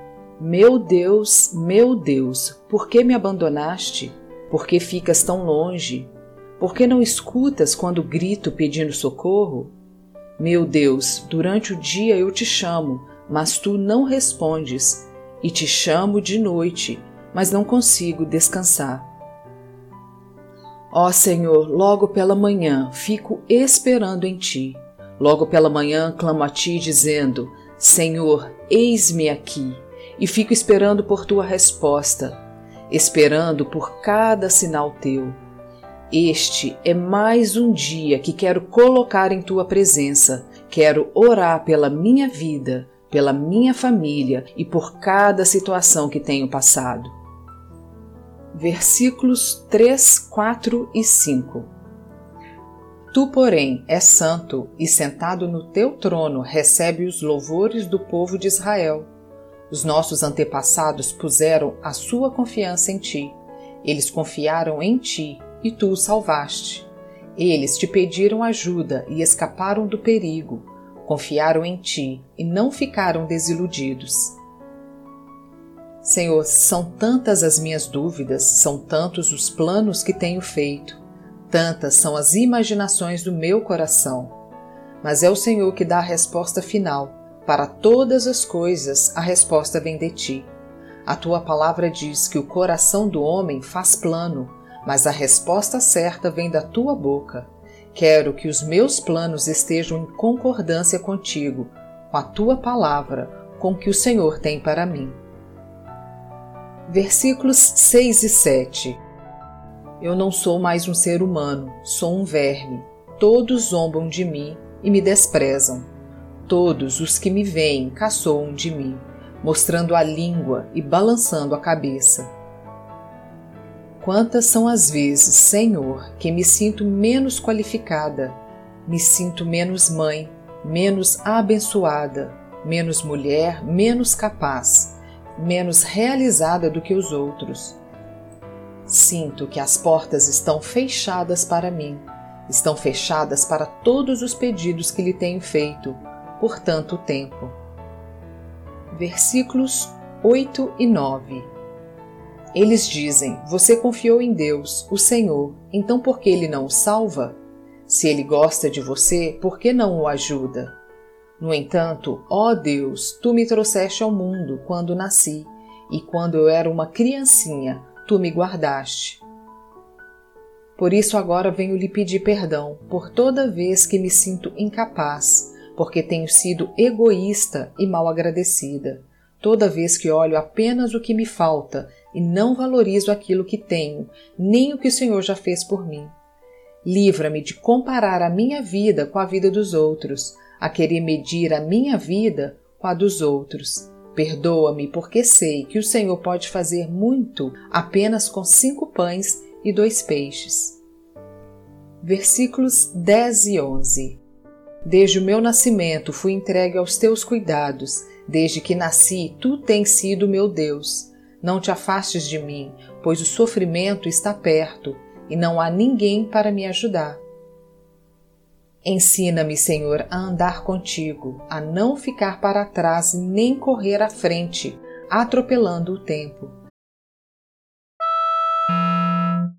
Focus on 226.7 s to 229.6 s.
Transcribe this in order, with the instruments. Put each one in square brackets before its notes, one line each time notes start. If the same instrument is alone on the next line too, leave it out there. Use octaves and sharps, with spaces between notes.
[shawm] E5
[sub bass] F3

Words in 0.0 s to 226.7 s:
Meu Deus, meu Deus, por que me abandonaste? Por que ficas tão longe? Por que não escutas quando grito pedindo socorro? Meu Deus, durante o dia eu te chamo, mas tu não respondes, e te chamo de noite, mas não consigo descansar. Ó Senhor, logo pela manhã fico esperando em ti. Logo pela manhã clamo a ti, dizendo: Senhor, eis-me aqui, e fico esperando por tua resposta, esperando por cada sinal teu. Este é mais um dia que quero colocar em tua presença. Quero orar pela minha vida, pela minha família e por cada situação que tenho passado. Versículos 3, 4 e 5 Tu, porém, és santo e sentado no teu trono recebe os louvores do povo de Israel. Os nossos antepassados puseram a sua confiança em ti. Eles confiaram em ti e tu os salvaste. Eles te pediram ajuda e escaparam do perigo, confiaram em ti e não ficaram desiludidos. Senhor, são tantas as minhas dúvidas, são tantos os planos que tenho feito, tantas são as imaginações do meu coração. Mas é o Senhor que dá a resposta final. Para todas as coisas, a resposta vem de ti. A tua palavra diz que o coração do homem faz plano, mas a resposta certa vem da tua boca. Quero que os meus planos estejam em concordância contigo, com a tua palavra, com o que o Senhor tem para mim. Versículos 6 e 7 Eu não sou mais um ser humano, sou um verme. Todos zombam de mim e me desprezam. Todos os que me veem caçoam de mim, mostrando a língua e balançando a cabeça. Quantas são as vezes, Senhor, que me sinto menos qualificada, me sinto menos mãe, menos abençoada, menos mulher, menos capaz, menos realizada do que os outros. Sinto que as portas estão fechadas para mim, estão fechadas para todos os pedidos que lhe tenho feito por tanto tempo. Versículos 8 e 9 eles dizem: Você confiou em Deus, o Senhor, então por que ele não o salva? Se ele gosta de você, por que não o ajuda? No entanto, ó Deus, tu me trouxeste ao mundo quando nasci, e quando eu era uma criancinha, tu me guardaste. Por isso agora venho lhe pedir perdão por toda vez que me sinto incapaz, porque tenho sido egoísta e mal agradecida toda vez que olho apenas o que me falta e não valorizo aquilo que tenho, nem o que o Senhor já fez por mim. Livra-me de comparar a minha vida com a vida dos outros, a querer medir a minha vida com a dos outros. Perdoa-me, porque sei que o Senhor pode fazer muito apenas com cinco pães e dois peixes. Versículos 10 e 11 Desde o meu nascimento fui entregue aos teus cuidados Desde que nasci, tu tens sido meu Deus. Não te afastes de mim, pois o sofrimento está perto e não há ninguém para me ajudar. Ensina-me, Senhor, a andar contigo, a não ficar para trás nem correr à frente, atropelando o tempo,